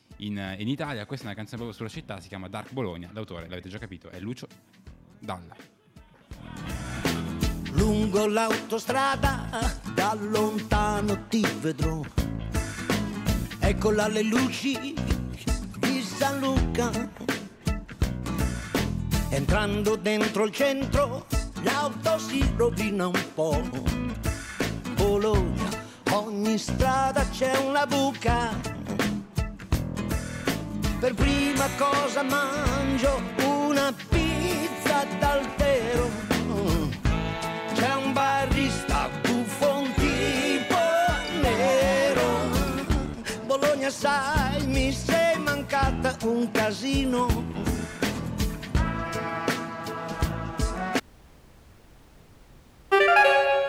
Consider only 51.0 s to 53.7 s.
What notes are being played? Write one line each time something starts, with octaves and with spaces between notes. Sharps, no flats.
G4
D5
F5
G#5
C#5